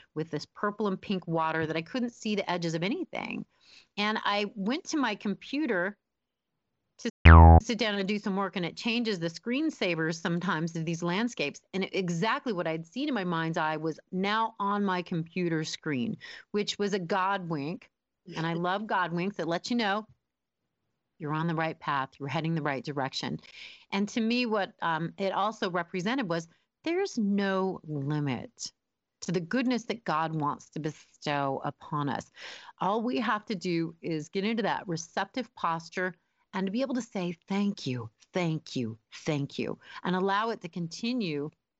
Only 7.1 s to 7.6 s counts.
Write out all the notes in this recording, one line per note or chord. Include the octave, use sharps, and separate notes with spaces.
E2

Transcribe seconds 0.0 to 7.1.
with this purple and pink water that I couldn't see the edges of anything. And I went to my computer to